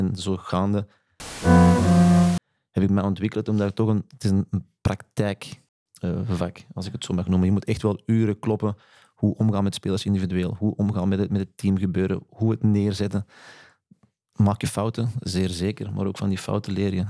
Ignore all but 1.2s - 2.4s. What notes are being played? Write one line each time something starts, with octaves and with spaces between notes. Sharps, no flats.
F2 B3
F#2 F3